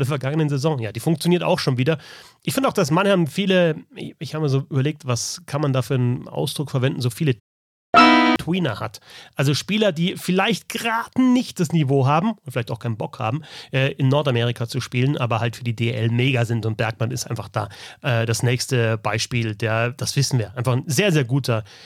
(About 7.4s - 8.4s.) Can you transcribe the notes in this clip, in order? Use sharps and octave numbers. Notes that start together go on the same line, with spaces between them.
B3 D#4 E4 F5 E6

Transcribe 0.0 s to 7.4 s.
der vergangenen Saison? Ja, die funktioniert auch schon wieder. Ich finde auch, dass Mannheim viele, ich habe mir so überlegt, was kann man da für einen Ausdruck verwenden, so viele